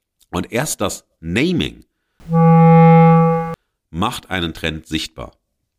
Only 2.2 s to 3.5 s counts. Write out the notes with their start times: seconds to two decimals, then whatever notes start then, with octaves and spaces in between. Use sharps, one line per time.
2.28 E3